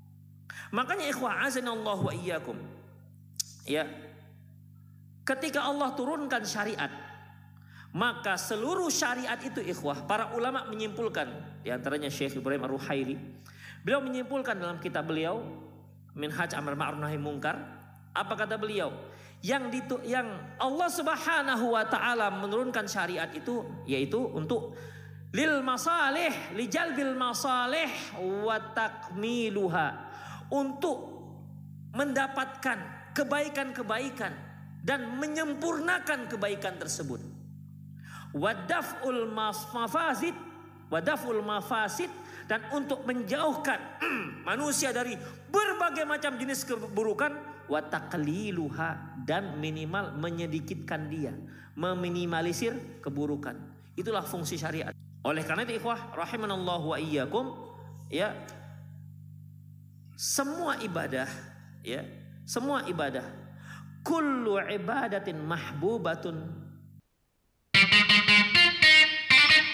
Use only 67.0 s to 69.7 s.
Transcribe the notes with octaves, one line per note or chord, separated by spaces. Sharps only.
G3
G#3
G#3
G#3
F4
D#4
C4
D4
D#4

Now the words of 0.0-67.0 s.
Makanya ikhwah Allah wa iyyakum. Ya. Ketika Allah turunkan syariat, maka seluruh syariat itu ikhwah, para ulama menyimpulkan, di antaranya Syekh Ibrahim Ar-Ruhaili, beliau menyimpulkan dalam kitab beliau Minhaj Amr Ma'ruf Nahi Mungkar, apa kata beliau? Yang ditu, yang Allah Subhanahu wa taala menurunkan syariat itu yaitu untuk lil masalih, li jalbil masalih wa takmiluha. Untuk mendapatkan kebaikan-kebaikan dan menyempurnakan kebaikan tersebut. Wadaful mafasid wadaful mafasid dan untuk menjauhkan manusia dari berbagai macam jenis keburukan watakliluha dan minimal menyedikitkan dia. Meminimalisir keburukan. Itulah fungsi syariat oleh karena itu ikhwah rahimanallahu wa iyyakum ya semua ibadah ya semua ibadah kullu ibadatin mahbubatun